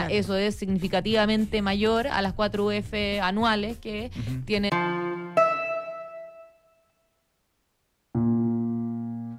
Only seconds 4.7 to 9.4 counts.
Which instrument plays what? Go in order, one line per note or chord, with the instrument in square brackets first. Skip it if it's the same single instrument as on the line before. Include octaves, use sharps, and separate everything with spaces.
[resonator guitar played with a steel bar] F3
E5
[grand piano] A#2